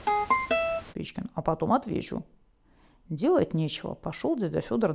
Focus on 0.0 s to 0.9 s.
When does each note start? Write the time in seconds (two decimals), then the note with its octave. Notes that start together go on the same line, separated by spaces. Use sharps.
0.07 G#4
0.30 C6
0.51 E5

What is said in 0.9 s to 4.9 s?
Печкин, а потом отвечу. Делать нечего. Пошел дядя Федор